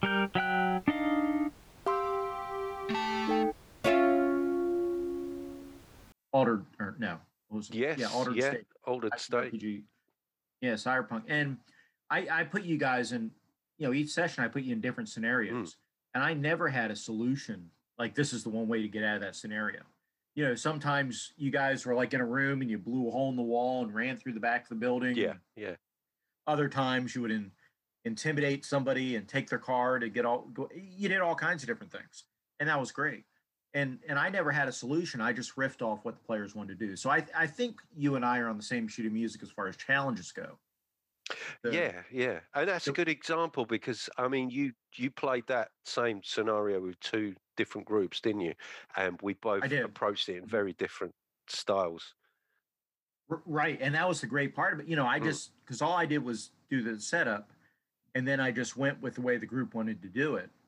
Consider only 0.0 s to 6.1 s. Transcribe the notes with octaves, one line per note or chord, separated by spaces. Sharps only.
G3 A#4 G6
F#3 E5 G5 F#6
D4 D#4 D#5 F5
G4 F5 C6 E6
A3 A5
D#4 A4 G5
C#4 F4 E5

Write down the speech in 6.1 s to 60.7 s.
altered or no, was it? Yes. yeah, altered yeah. state. Altered state. RPG. Yeah, cyberpunk. And I, I put you guys in, you know, each session I put you in different scenarios. And I never had a solution like this is the one way to get out of that scenario. You know, sometimes you guys were like in a room and you blew a hole in the wall and ran through the back of the building. Yeah. Yeah. Other times you would in, intimidate somebody and take their car to get all go, you did all kinds of different things. And that was great. And and I never had a solution. I just riffed off what the players wanted to do. So I I think you and I are on the same sheet of music as far as challenges go. Yeah, yeah, and that's a good example because I mean, you you played that same scenario with two different groups, didn't you? And we both approached it in very different styles. R- Right. And that was the great part of it. You know, I Mm. just, because all I did was do the setup and then I just went with the way the group wanted to do it